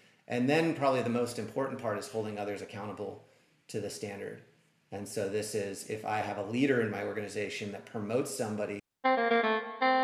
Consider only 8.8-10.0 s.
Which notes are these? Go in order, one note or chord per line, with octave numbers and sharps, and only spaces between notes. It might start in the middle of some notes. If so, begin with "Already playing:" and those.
C4
A#3
A#3
A3
C4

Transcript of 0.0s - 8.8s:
and then probably the most important part is holding others accountable to the standard. And so this is if I have a leader in my organization that promotes somebody